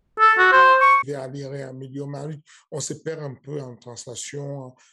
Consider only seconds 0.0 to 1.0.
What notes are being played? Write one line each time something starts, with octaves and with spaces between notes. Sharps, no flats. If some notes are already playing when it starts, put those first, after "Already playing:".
A4
F#4
C5
C#6